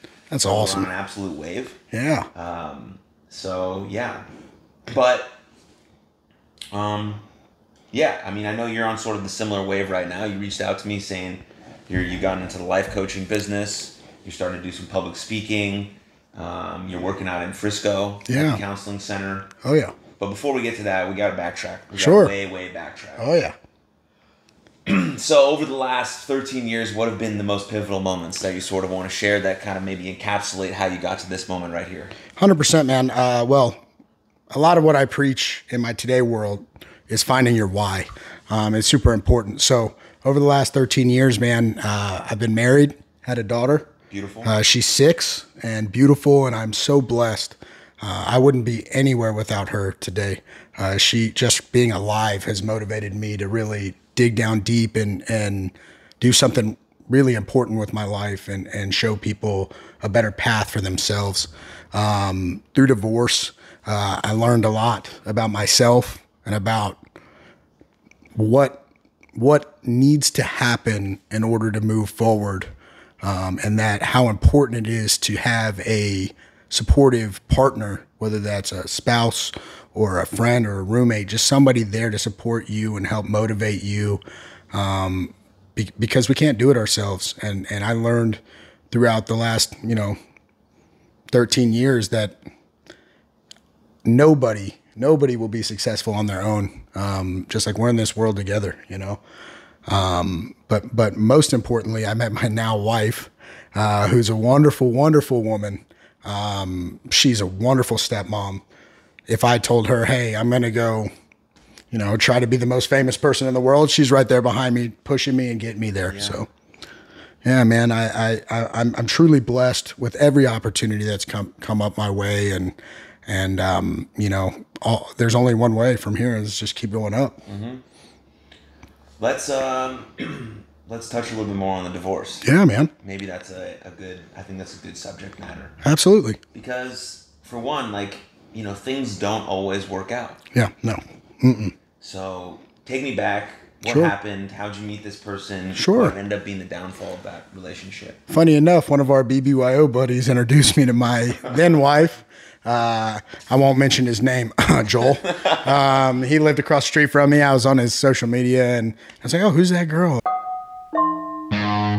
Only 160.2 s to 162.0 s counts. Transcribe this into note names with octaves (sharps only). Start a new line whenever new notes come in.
F#5 D#6
D#4 E5 C6
G#2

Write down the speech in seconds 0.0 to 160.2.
That's awesome. on an absolute wave. Yeah. Um, so yeah. But um yeah, I mean, I know you're on sort of the similar wave right now. You reached out to me saying you're you gotten into the life coaching business. You're starting to do some public speaking. Um, you're working out in Frisco, yeah, counseling center. Oh yeah. But before we get to that, we got to backtrack. We sure. Way way backtrack. Oh yeah. so over the last 13 years, what have been the most pivotal moments that you sort of want to share that kind of maybe encapsulate how you got to this moment right here? 100%, man. Uh, well, a lot of what I preach in my today world is finding your why. Um, it's super important. So over the last 13 years, man, uh, I've been married, had a daughter. Beautiful. Uh, she's six and beautiful, and I'm so blessed. Uh, I wouldn't be anywhere without her today. Uh, she just being alive has motivated me to really dig down deep and and do something really important with my life and and show people a better path for themselves. Um, through divorce, uh, I learned a lot about myself and about what what needs to happen in order to move forward um, and that how important it is to have a supportive partner, whether that's a spouse or a friend or a roommate, just somebody there to support you and help motivate you. Um, be, because we can't do it ourselves. And, and I learned throughout the last, you know, 13 years that nobody, nobody will be successful on their own. Um, just like we're in this world together, you know? Um, but, but most importantly, I met my now wife, uh, who's a wonderful, wonderful woman. Um, she's a wonderful stepmom. If I told her, Hey, I'm to go, you know, try to be the most famous person in the world, she's right there behind me, pushing me and getting me there. Yeah. So, yeah, man, I, I, I, am I'm truly blessed with every opportunity that's come, come up my way. And, and, um, you know, all, there's only one way from here is just keep going up. Mm-hmm. Let's, um, let's touch a little bit more on the divorce. Yeah, man. Maybe that's a, a good. I think that's a good subject matter. Absolutely. Because for one, like you know, things don't always work out. Yeah. No. Mm-mm. So take me back. What sure. happened? How'd you meet this person? Sure. What ended up being the downfall of that relationship? Funny enough, one of our BBYO buddies introduced me to my then wife. Uh, I won't mention his name, Joel. Um, he lived across the street from me. I was on his social media and I was like, oh, who's that girl?